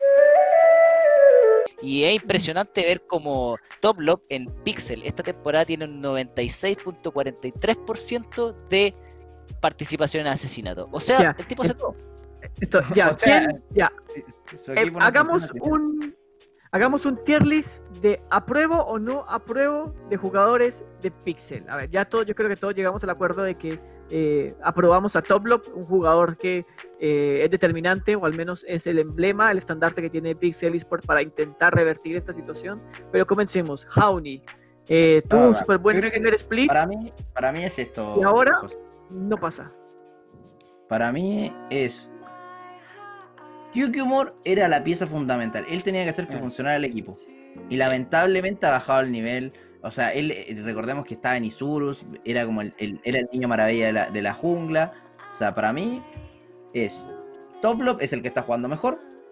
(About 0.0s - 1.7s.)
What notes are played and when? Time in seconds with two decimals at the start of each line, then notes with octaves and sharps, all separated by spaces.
0.01 C#5
0.18 D5
0.36 F#5
0.52 E5
1.05 D5
1.17 C#5
1.30 B4
1.43 A4